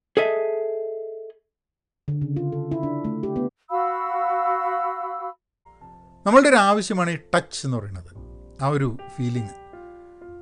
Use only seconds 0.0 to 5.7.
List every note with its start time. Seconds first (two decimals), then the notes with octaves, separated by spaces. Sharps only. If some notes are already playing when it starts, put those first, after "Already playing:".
0.17 G#4 A4 D#5 E5
2.08 D3
2.22 C#3
2.36 F4
2.52 A4
2.72 E4
2.83 D4
3.04 A3
3.23 G4
3.36 B3
3.70 F#4 F5 B5 E6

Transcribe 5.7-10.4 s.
നമ്മളുടെ ഒരു ആവശ്യമാണ് ഈ ടച്ച് എന്ന് പറയുന്നത്. ആ ഒരു ഫീലിങ്